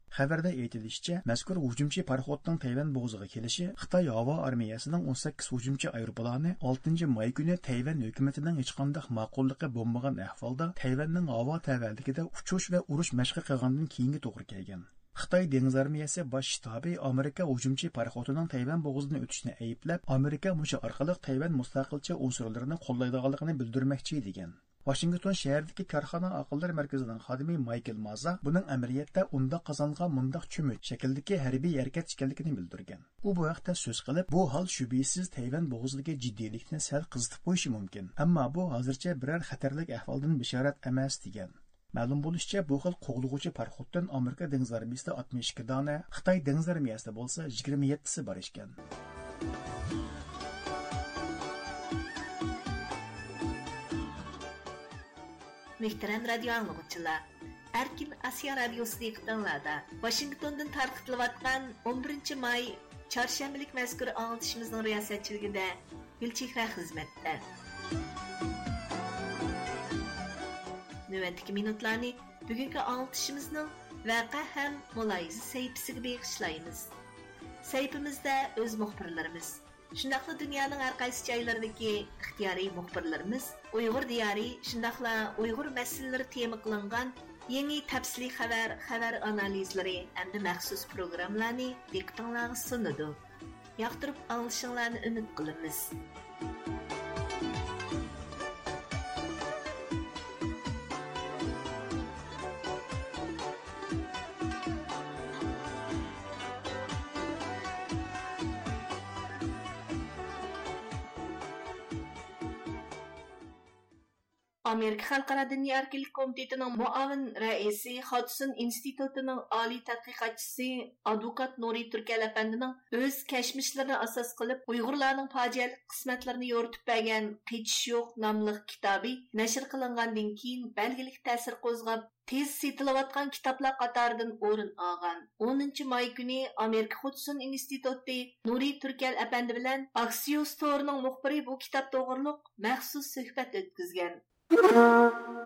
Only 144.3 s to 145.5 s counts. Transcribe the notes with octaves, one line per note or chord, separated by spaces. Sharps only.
E4
A#4
F#4
A4
A#3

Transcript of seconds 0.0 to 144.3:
Xabarda aytilishicha, mazkur hujumchi parxodning Tayvan bo'g'ziga kelishi Xitoy havo armiyasining 18 hujumchi aeroplani 6 may kuni Tayvan hukumatining hech qanday ma'qulligi bo'lmagan ahvolda Tayvanning havo tavalligida uchish va urush mashqi qilgandan keyingi to'g'ri kelgan. Xitoy dengiz armiyasi bosh shtabi Amerika hujumchi parxotining Tayvan bo'g'izini o'tishini ayblab, Amerika mushu orqali Tayvan mustaqilcha unsurlarini qo'llaydiganligini bildirmoqchi degan. Washington şəhərindəki karxana aqllar mərkəzinin xadimi Michael Maza bunun amaliyotda unda qozongan mundaq çümü şəkildəki hərbi harakat ekanligini bildirgan. U bu vaxtda söz qılıb, bu hal şübhəsiz Tayvan bo'g'izidagi jiddiylikni sal qizitib qo'yishi mümkün, amma bu hazırca birər xətərlik ahvoldan bishorat emas degan. Ma'lum bo'lishicha, bu xil qo'g'lug'uchi parxoddan Amerika dengiz armiyasida 62 dona, Xitoy dengiz armiyasida bo'lsa 27 si bor ekan. Muhtaram radio anglagıçılar, Erkin Asiya Radyosu diqqətinizdə Washingtondan tarqıtılıyatqan 11 may çarşambalik mazkur anlatışımızın riyasətçiligində Gülçehra xizmətdə. Növbətdəki minutlarni bugünkü anlatışımızın vaqa həm mülayiza səhifəsiga bağışlayırıq. Səhifəmizdə öz müxbirlərimiz Shundaqla dunyoning har qaysi joylaridagi ixtiyoriy muxbirlarimiz Uyg'ur diyori shundaqla Uyg'ur masalalari tema qilingan yangi tafsiliy xabar, xabar analizlari hamda maxsus programmalarni diqqatingizga sunadi. Yoqtirib olishinglarni umid qilamiz. Amerika Xalqaro Diniy erkinlik komitetining muavin raisi Hodson institutining oliy tadqiqotchisi advokat Nuri Turkal apandining o'z kashmishlarini asos qilib Uyg'urlarning fojiali qismatlarini yoritib bergan Qichish yo'q nomli kitobi nashr qilingandan keyin belgilik ta'sir qo'zg'ab тез сетіліп атқан кітаплар қатардың орын алған. 10 май күні Америка Худсон институты Нури Түркел әпәнді білән Аксиус Торының мұқпыры бұл кітап тоғырлық мәқсіз сөхбәт өткізген.